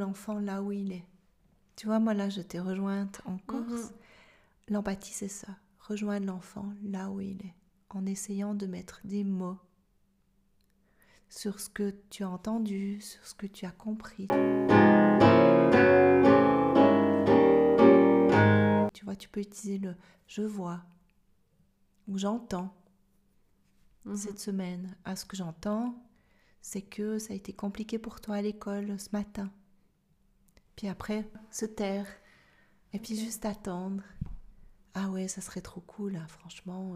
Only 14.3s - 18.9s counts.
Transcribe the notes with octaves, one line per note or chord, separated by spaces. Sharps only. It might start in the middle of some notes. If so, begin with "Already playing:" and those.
Already playing: B2 G#3 C#4
C3 F3 G#3 B3 D#4
C#3 F3 A#3 C#4 E4
F#2 C#3 F#3 B3
E2 C3 E3 A3 C#4
G2 D#3 G#3 C#4 E4
D#2 D#3 G3 A#3 C#4
A#2 G3 A#3 C#4
G#2 D#3 G#3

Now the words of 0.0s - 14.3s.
l'enfant là où il est. Tu vois, moi là, je t'ai rejointe en Corse. Mhm. L'empathie, c'est ça. Rejoindre l'enfant là où il est, en essayant de mettre des mots sur ce que tu as entendu, sur ce que tu as compris.